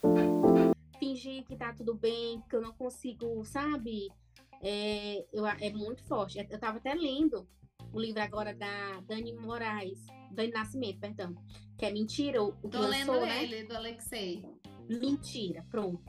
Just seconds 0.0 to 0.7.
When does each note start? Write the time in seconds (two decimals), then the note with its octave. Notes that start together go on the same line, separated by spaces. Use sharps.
0.03 F3 A3 D4 F4 A4
0.43 F3 A3 C4 E4 G4